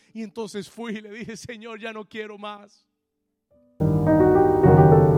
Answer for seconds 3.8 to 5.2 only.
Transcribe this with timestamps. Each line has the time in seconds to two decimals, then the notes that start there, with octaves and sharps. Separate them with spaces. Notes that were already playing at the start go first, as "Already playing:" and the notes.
Already playing: A1 G2 D#3 D4
4.07 D#4
4.20 F#4
4.35 G4
4.63 F#1 F#2 D#3 F#4
4.77 G4
4.92 A4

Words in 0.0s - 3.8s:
Y entonces fui y le dije, Señor, ya no quiero más.